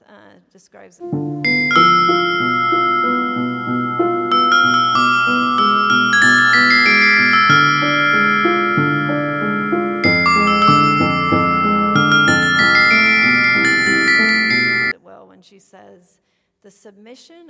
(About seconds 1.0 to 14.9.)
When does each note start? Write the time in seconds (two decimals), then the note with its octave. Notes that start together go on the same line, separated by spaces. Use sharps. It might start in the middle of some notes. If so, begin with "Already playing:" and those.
Already playing: F4
1.12 D3
1.44 B3 C7
1.71 F6
1.76 F3 E6
2.09 F4
2.40 B2
2.72 F4
3.04 B3
3.36 B2
3.67 B2
3.99 F4
4.31 B3 E6
4.52 F6
4.63 B2
4.74 E6
4.94 B2 D6
5.27 B3
5.58 G#3 E6
5.90 B2 F6
6.13 G#6
6.22 B2 A6
6.39 A6
6.53 B3 B6
6.70 C7
6.85 G#3 D7
7.02 C7
7.17 B2 B6
7.33 E6
7.49 D3 F6
7.82 D4
8.13 G#3
8.45 F4
8.77 D3
9.09 D4
9.41 G#3
9.72 F4
10.04 F2 C7
10.26 D6
10.36 G#3
10.47 E6
10.62 E6
10.68 D3 D6
11.00 F2
11.32 F2
11.64 G#3
11.95 D3 F6
12.12 F6
12.27 F2 A6
12.43 A6
12.59 C2 B6
12.75 C7
12.91 A3 D7
13.06 D7
13.22 B2 C7
13.44 C7
13.55 C2
13.65 A6
13.86 C2 A6
14.08 B6
14.19 A3
14.29 B6
14.50 B2 C7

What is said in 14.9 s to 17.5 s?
it well when she says, the submission